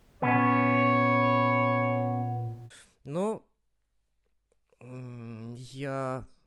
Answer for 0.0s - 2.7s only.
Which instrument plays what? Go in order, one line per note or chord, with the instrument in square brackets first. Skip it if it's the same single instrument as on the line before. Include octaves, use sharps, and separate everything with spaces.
[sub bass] A#2 [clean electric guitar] B3 C#4 [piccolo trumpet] C#5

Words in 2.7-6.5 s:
Но я